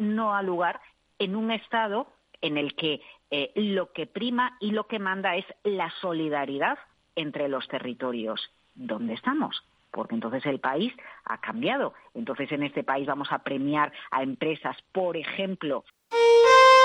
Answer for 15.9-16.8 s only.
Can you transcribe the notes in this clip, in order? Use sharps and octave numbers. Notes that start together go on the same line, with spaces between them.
A#4
C5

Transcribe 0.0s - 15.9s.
no ha lugar en un Estado en el que eh, lo que prima y lo que manda es la solidaridad entre los territorios. ¿Dónde estamos? Porque entonces el país ha cambiado. Entonces en este país vamos a premiar a empresas, por ejemplo,